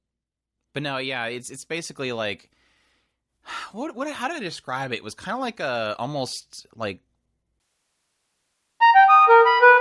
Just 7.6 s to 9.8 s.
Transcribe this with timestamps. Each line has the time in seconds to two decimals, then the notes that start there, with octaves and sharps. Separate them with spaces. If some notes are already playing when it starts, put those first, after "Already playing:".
8.81 A#5
8.95 G5
9.09 D#6
9.29 A#4
9.46 B5
9.62 B4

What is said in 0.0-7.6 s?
But no, yeah, it's it's basically like what what how did I describe it? It was kind of like a almost like